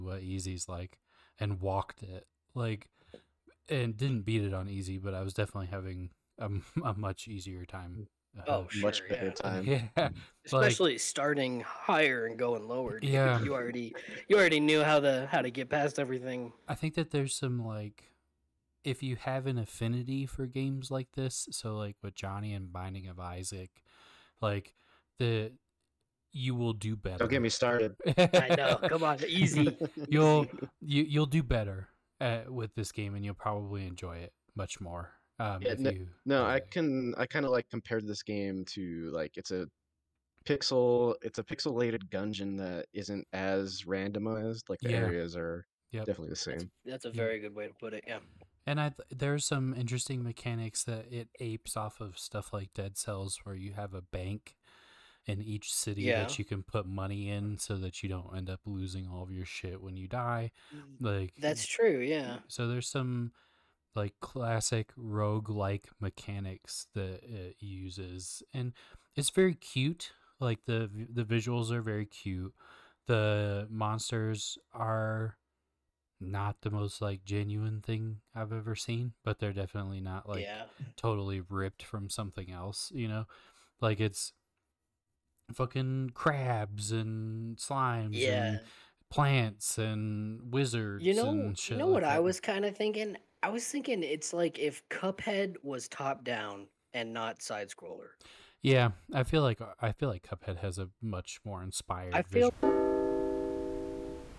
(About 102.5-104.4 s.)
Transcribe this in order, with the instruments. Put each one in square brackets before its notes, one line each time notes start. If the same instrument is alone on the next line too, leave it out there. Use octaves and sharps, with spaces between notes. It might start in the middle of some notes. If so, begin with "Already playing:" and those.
[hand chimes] C#4 E4 G4 B4 D#5 A5